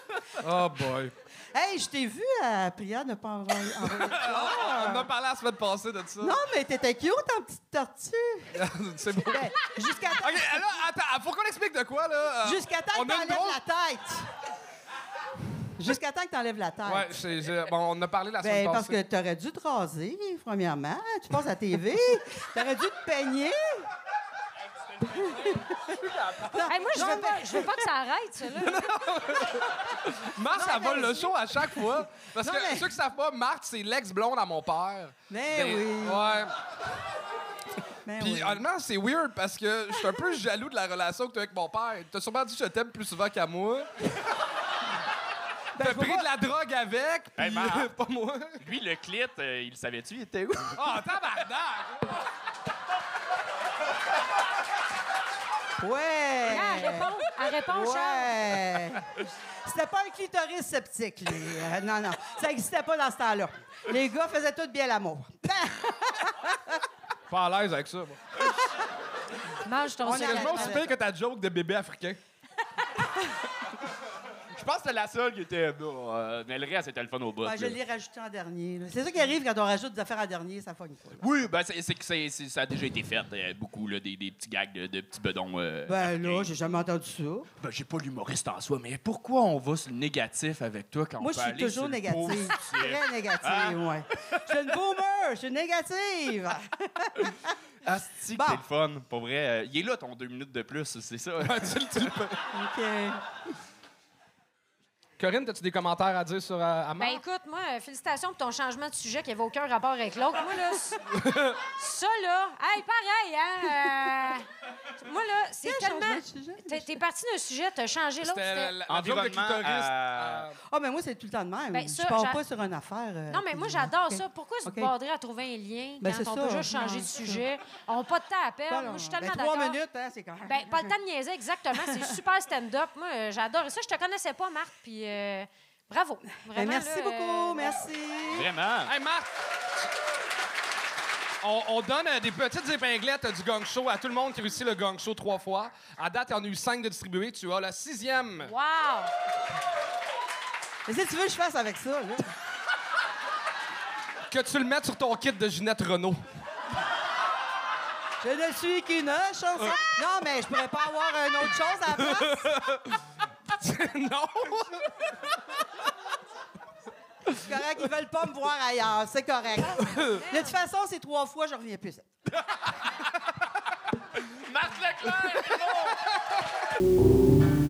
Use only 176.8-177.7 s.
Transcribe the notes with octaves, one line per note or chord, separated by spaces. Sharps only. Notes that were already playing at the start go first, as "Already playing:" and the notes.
Already playing: C2 F#3
C2
D3